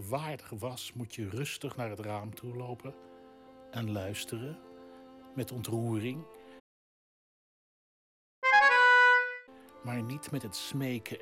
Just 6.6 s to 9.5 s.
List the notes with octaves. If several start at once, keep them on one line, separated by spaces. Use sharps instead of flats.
C5
G#5
C#5
B4